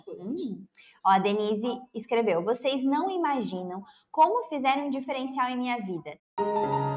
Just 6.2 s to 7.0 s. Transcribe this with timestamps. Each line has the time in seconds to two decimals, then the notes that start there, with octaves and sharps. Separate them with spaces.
6.38 G#3 A#5
6.56 A5
6.63 C#3
6.72 A#5